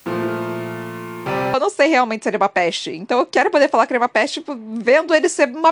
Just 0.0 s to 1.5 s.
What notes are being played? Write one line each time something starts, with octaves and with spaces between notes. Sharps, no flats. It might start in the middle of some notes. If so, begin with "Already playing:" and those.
A#2 F3 A3
C3 G3 C4 G4 D5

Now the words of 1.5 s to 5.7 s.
eu não sei realmente se ele é uma peste. Então eu quero poder falar que ele é uma peste tipo, vendo ele ser uma